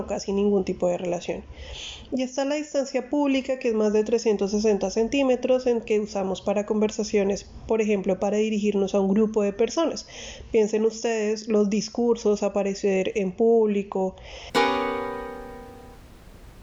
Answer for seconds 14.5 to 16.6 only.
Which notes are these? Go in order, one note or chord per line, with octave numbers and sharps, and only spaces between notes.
B3 C#4 G4 A#4 C#5 G#5